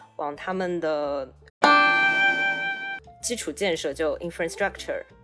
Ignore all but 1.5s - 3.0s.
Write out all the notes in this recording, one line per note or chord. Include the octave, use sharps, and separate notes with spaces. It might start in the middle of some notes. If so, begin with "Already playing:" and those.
D4 G5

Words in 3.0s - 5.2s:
基础建设就 infrastructure